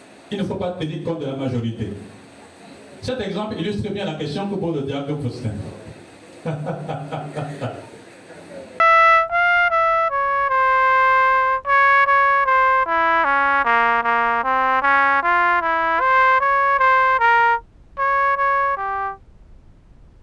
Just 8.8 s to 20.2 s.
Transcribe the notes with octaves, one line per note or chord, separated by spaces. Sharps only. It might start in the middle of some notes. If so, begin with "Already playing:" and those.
Already playing: E5
F5
E5
C#5
C5
C#5
C#5
C5
E4
C#4
A#3
A#3
C4
C#4
F4
E4
C5
C#5
C5
A#4
C#5
C#5
G4